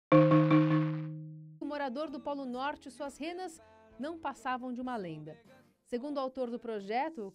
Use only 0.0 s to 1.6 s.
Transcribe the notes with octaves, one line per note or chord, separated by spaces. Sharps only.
D#3 D#4
D#3 D#4
D#3 D#4
D#3 D#4